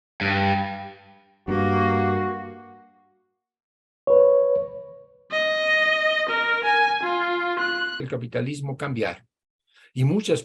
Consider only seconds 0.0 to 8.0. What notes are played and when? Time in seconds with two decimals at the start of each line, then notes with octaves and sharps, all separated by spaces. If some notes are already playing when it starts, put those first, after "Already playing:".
0.21 G2
1.48 G2 A#3 F#4
4.07 B4 C#5
5.31 D#5
6.29 A#4
6.64 G#5
7.03 F4
7.59 F#6